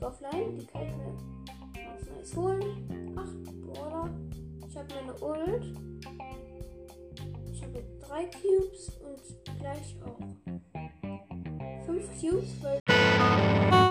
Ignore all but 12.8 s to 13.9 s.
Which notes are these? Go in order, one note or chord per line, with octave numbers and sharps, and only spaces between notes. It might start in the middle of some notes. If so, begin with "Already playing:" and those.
F2 G#2 A4 B4
B3
G3
F#4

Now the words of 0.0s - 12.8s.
offline. Die kann ich mir ganz nice holen. Acht Brawler. Ich habe meine Ult drei Cubes und gleich auch fünf Cubes, weil